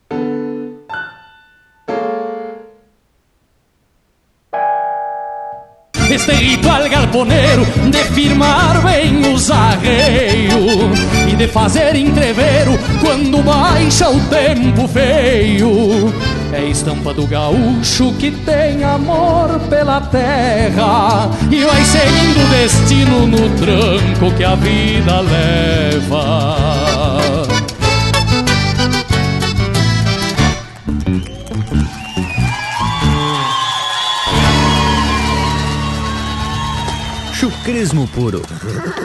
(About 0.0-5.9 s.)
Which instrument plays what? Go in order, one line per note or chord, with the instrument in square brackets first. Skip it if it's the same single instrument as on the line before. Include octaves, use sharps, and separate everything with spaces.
[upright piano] D3 B3 A4
A5 F#6
G#3 A#3 A4 C#5
[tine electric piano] A#4 D5 E5 G5 G#5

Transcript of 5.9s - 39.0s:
Este ritual galponeiro de firmar bem os arreios e de fazer entreveiro quando baixa o tempo feio. É estampa do gaúcho que tem amor pela terra E vai seguindo o destino no tranco que a vida leva Chucrismo puro.